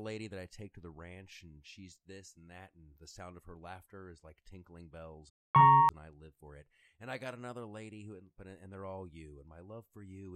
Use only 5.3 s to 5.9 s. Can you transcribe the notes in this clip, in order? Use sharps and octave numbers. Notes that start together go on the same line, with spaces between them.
C#3 A#5 C#6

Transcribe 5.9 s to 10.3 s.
and I live for it. And I got another lady who, but and they're all you, and my love for you